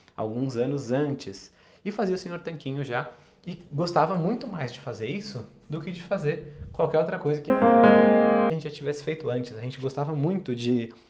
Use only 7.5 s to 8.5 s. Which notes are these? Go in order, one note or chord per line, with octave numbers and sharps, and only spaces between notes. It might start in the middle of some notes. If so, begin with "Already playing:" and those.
Already playing: G#3 C4
A#3
G#3